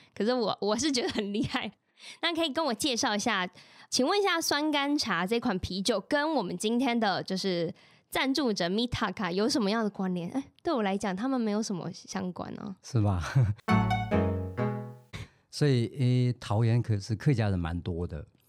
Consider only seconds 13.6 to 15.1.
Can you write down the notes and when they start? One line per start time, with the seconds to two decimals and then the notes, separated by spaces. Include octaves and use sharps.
13.68 A1 A2 F#3 A3 F#5
13.90 F#5
14.11 F#2 E3 G#3
14.58 B2 G#3